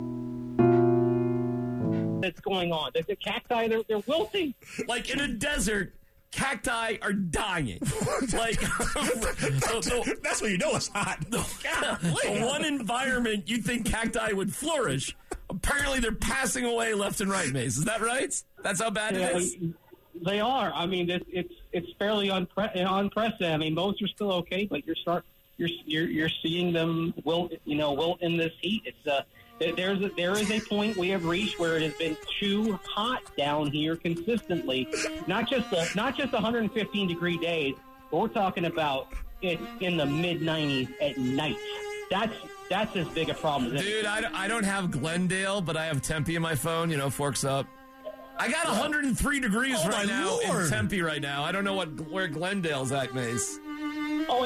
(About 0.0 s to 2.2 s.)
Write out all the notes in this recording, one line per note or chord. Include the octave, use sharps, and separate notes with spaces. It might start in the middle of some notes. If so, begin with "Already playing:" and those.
Already playing: B2 E4
B2 F4
A2 E3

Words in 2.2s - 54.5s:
is going on. The, the cacti, they're, they're wilting. Like in a desert, cacti are dying. like so, so, That's what you know it's hot. the one environment you think cacti would flourish, apparently they're passing away left and right. Mase, is that right? That's how bad Yeah, it is. they are. I mean, it's it's, it's fairly unpre- unprecedented. I mean, most are still okay, but you're start you're you're, you're seeing them wilt, you know, wilt in this heat. It's uh, there- there's a, there is a point we have reached where it has been too hot down here consistently. Not just the not just 115 degree days, but we're talking about it's in the mid 90s at night. That's that's as big a problem as. Dude, I, don't- I don't have Glendale, but I have Tempe in my phone. You know, forks up. I got 103 degrees Oh, right my now in Tempe right now. I don't know what where Glendale's at, Mase. Oh,